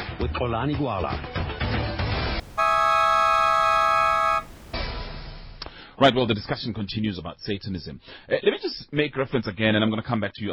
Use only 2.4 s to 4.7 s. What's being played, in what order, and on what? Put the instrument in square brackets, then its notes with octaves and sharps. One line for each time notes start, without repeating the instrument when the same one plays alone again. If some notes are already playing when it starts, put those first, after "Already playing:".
[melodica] E5 G#5 C#6 D#6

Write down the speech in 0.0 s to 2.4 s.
with Xolani Gwala.